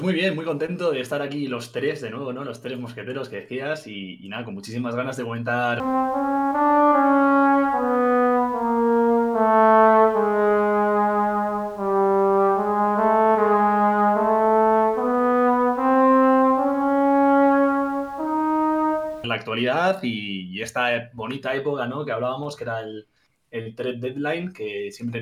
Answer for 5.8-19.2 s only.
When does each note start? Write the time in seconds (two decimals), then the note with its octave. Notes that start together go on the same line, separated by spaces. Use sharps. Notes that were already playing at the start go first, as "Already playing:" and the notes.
Already playing: C4
6.13 C#4
6.54 D4
6.94 C#4
7.74 B3
8.54 A#3
9.35 A3
10.16 G#3
11.77 G3
12.57 G#3
12.97 A3
13.37 G#3
14.17 A3
14.97 B3
15.78 C4
16.59 C#4
18.20 D#4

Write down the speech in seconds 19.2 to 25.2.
la actualidad y, esta bonita época, ¿no? Que hablábamos, que era el, el trade deadline, que siempre